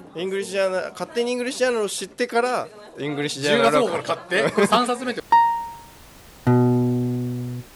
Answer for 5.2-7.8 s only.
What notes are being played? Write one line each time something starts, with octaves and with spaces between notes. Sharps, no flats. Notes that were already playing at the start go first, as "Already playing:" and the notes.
A#5
B2